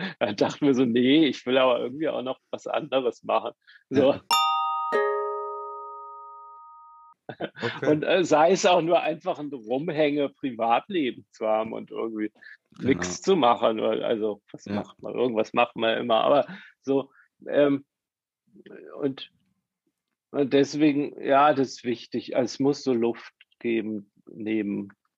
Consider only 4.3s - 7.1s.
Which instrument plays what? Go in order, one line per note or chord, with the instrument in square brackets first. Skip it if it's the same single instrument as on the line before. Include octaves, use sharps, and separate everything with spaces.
[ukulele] G5 [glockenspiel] A#5 D#6
[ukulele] G#4 C#5 D#5